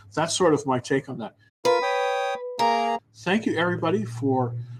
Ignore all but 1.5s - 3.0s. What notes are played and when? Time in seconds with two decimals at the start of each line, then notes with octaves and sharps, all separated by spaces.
1.65 F4 A#4 B4
1.82 C#5 G5 D#6
2.59 A#3 G#4 A#4 A#5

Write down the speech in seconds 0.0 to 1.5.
that's sort of my take on that.